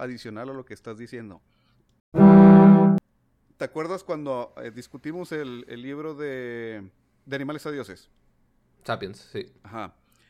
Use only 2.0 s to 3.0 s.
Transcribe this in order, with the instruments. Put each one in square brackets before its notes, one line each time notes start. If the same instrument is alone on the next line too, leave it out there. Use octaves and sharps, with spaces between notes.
[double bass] E3 G3